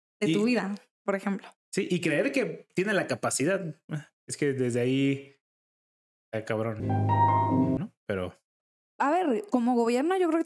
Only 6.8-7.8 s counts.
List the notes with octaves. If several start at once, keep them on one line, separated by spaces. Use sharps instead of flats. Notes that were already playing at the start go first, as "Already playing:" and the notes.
Already playing: G#1 G#2 G3
G5
A#5
C6
F2 C3 D#3